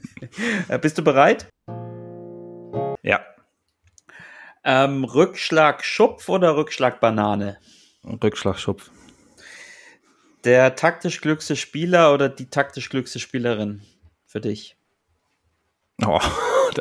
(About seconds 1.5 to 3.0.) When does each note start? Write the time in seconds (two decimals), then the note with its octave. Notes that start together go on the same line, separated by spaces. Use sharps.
1.68 A#2 F3 G#3
2.73 C#3 F3 G#3 C#4 G#4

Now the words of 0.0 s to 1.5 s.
Äh, bist du bereit?